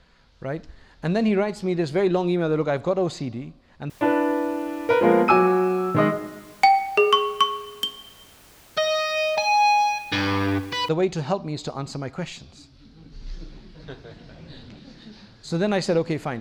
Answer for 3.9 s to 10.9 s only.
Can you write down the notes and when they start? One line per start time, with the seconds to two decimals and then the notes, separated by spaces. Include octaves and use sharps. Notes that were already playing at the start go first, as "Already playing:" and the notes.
4.01 D4 E4 B4
4.89 A#4 B4
5.01 F3 G#3 A#3 B3 A#4
5.28 F#3 F#4 G#5 D6 E6 D#7
5.95 D#3 G#3 D#5
6.63 G5
6.97 G#4
7.13 C#6
7.41 C#6
7.83 G7
8.77 D#5
9.38 G#5
10.12 G2
10.73 B4